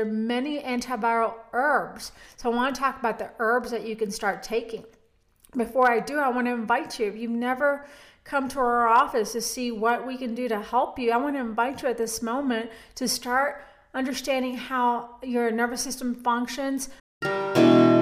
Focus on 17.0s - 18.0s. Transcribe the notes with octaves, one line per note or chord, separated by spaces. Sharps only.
G3 A#4
B2 E3 G#3 D4